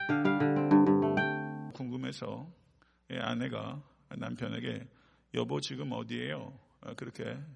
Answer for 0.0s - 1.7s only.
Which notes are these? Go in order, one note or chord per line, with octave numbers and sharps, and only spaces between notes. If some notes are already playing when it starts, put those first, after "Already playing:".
Already playing: G5
D3 F5
G3 F5
D3
C4
G2
G2
A3
G5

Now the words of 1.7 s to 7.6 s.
궁금해서 아내가 남편에게 여보 지금 어디에요? 어, 그렇게